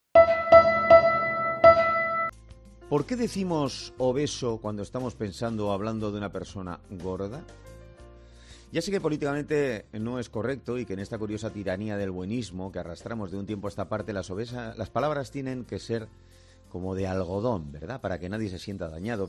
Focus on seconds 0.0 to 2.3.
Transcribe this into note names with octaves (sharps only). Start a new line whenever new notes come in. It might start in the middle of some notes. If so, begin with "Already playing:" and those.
E5
E5
E5
E5